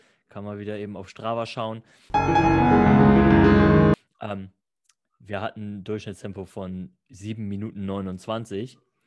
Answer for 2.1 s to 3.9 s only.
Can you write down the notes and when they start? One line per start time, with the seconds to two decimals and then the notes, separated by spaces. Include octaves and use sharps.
2.14 F#1 G#5
2.28 E3
2.35 G#5
2.43 F#1
2.57 B3
2.71 G#3
2.86 C#2
3.00 G#3
3.15 E3
3.31 F#2
3.44 G#3
3.59 D#3